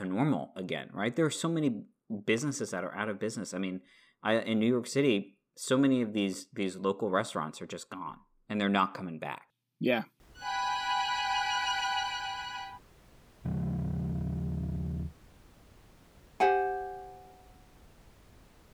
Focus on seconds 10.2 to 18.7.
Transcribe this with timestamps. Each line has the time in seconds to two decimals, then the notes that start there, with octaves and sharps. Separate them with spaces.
10.42 G5 G#5 B5 F#6
13.45 D#2 C#3 F3 G#3
16.40 G4 C5 F#5 G#5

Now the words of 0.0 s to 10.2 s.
normal again, right? There are so many businesses that are out of business. I mean, I, in New York City, so many of these these local restaurants are just gone and they're not coming back. Yeah.